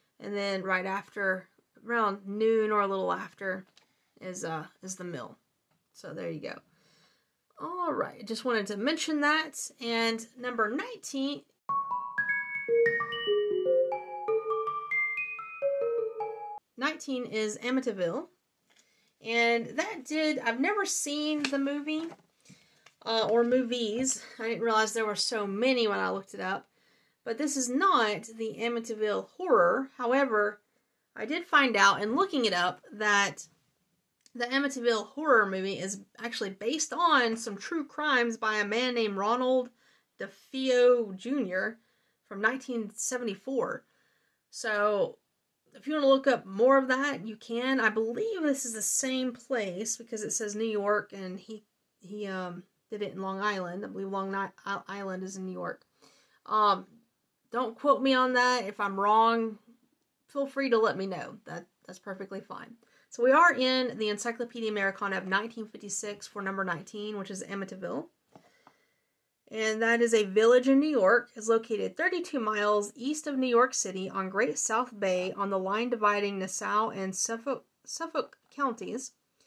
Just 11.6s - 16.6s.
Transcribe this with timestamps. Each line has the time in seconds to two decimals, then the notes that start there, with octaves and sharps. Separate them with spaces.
11.69 C#6
11.91 B5
12.18 G#6
12.29 C#7
12.55 C#7
12.68 A#4
12.86 A#6
13.00 D6
13.12 F#7
13.27 G#4
13.51 F#4
13.65 C5
13.92 G#5
14.28 A4
14.50 D6
14.67 D6
14.91 C7
15.17 D#7
15.39 E6
15.62 C#5
15.81 A#4
15.98 A4
16.20 G#5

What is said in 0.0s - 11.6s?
and then right after around noon or a little after is uh is the mill. So there you go. All right, just wanted to mention that. And number 19,